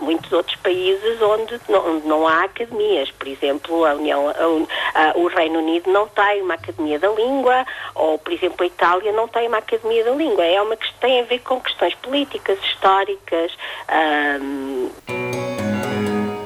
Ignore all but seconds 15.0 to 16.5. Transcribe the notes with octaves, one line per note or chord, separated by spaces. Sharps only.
B2 F#3
C#4
G#2 B4
B2
G#4
G#2
G#2 D#4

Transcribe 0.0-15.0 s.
muitos outros países onde não, onde não há academias. Por exemplo, a União, a, a, o Reino Unido não tem uma academia da língua, ou, por exemplo, a Itália não tem uma academia da língua. É uma que tem a ver com questões políticas, históricas. Um,